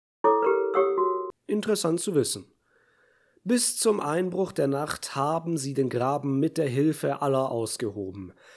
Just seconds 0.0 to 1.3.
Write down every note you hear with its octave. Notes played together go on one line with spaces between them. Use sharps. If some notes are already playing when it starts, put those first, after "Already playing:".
E4 A4 C#5 D6
G4 A#4 B4
G4 C#5 F#5 D#6 E6
F#4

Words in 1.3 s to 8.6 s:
Interessant zu wissen. Bis zum Einbruch der Nacht haben sie den Graben mit der Hilfe aller ausgehoben.